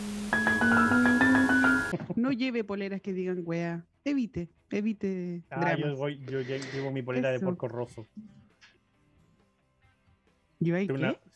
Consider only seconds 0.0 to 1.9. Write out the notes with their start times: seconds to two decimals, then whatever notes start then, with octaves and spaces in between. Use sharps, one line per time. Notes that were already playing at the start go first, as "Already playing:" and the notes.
Already playing: G#3
0.32 A3 G#6
0.47 G#6
0.61 A#3 F#6
0.72 F6
0.77 E6
0.91 B3 F6
1.06 G#6
1.21 C4 A6
1.35 G#6
1.49 C4 F#6
1.64 F6